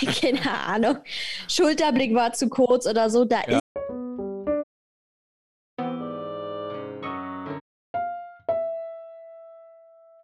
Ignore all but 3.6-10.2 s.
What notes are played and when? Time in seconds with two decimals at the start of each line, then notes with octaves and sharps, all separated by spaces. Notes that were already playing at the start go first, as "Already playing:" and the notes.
3.76 C#5
3.89 B3
4.18 G3
4.47 D4
5.78 E3 B3 C4 G4
6.01 G#2 D5
6.70 C3 C#4
7.03 F#2 F#3 D#5 E5 C#6
7.46 A2 D3 A#4 C#5
7.94 F5
8.49 E5